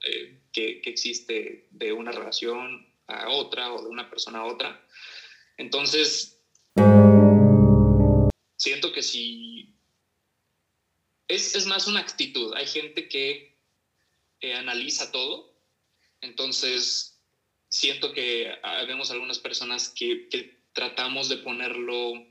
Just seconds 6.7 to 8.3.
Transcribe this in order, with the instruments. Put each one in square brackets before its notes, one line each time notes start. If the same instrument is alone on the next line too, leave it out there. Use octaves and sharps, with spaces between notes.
[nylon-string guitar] G#2 [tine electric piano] G3
[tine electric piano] G3
D4
C3
C2
C3
D4